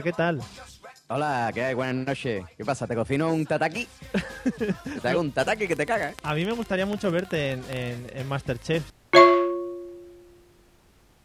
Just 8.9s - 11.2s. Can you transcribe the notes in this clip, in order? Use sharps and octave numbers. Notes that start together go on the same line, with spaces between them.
F4 C#5 E5 C#6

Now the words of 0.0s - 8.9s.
¿Qué tal? Hola, ¿qué hay? Buenas noches. ¿Qué pasa? ¿Te cocino un tataki? Te hago un tataki que te caga, ¿eh? A mí me gustaría mucho verte en, en- en Masterchef.